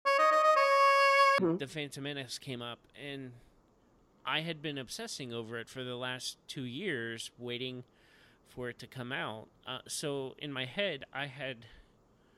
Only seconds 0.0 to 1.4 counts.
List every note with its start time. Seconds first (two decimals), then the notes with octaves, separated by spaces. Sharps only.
0.06 C#5
0.19 D#5
0.31 D#5
0.43 D#5
0.56 C#5